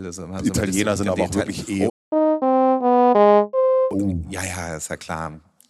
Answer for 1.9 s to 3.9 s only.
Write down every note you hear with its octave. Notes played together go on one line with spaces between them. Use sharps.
D#4
C4
B3
G#3
C5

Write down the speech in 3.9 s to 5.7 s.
Oh, ja, ja, ist ja klar.